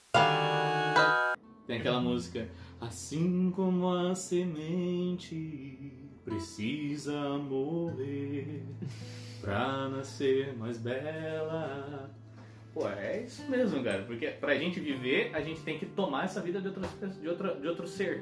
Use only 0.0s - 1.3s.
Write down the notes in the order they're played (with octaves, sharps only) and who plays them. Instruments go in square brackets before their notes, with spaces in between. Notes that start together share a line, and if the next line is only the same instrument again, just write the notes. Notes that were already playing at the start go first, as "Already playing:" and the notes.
[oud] D3 D#3 [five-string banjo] G3 F5 [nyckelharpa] F#4 G#5 [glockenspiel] F7
[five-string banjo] B4 D#5 [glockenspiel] F6 G6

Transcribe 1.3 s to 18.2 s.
Tem aquela música Assim como a semente precisa morrer pra nascer mais bela. Pô, é isso mesmo, cara. Porque pra gente viver, a gente tem que tomar essa vida de, outras de, outra, de outro ser.